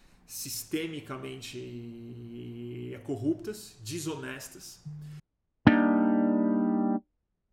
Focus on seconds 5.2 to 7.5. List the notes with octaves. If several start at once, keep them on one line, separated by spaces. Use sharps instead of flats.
G3 A#3 D4 D#4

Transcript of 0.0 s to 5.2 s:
sistemicamente corruptas, desonestas,